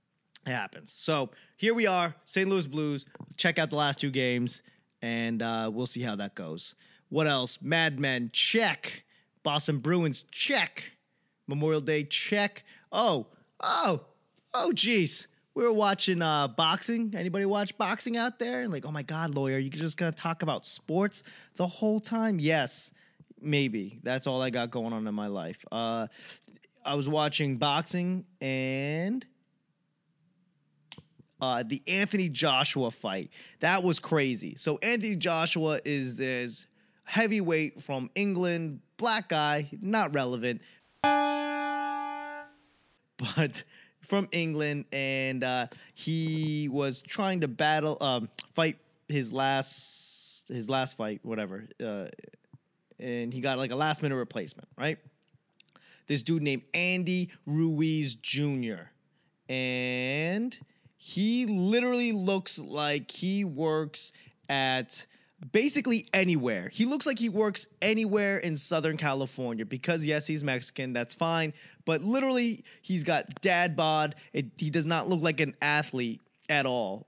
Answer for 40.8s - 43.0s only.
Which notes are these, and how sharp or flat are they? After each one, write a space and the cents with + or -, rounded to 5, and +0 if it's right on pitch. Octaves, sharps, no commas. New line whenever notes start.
D4 +0 G#5 +0